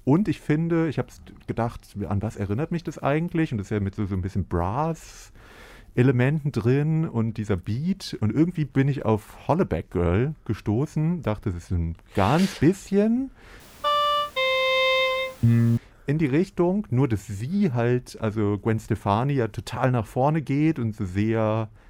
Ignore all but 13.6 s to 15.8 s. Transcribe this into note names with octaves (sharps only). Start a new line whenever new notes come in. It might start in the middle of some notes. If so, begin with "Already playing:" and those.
D5
C5
A#2